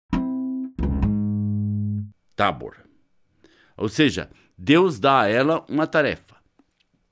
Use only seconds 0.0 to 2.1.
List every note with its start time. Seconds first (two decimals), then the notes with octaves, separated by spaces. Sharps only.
0.13 C4 E4
0.79 F1 C#2
1.02 G#2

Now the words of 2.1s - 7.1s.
Tabor. Ou seja, Deus dá a ela uma tarefa.